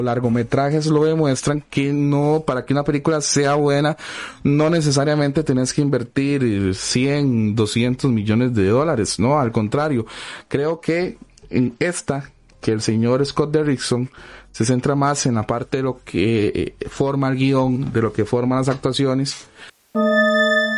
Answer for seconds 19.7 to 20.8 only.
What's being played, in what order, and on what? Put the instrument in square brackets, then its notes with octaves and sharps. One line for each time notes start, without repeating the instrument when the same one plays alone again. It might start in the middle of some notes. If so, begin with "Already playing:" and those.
[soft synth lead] A3 [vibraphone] D#5 D#6 [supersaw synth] A6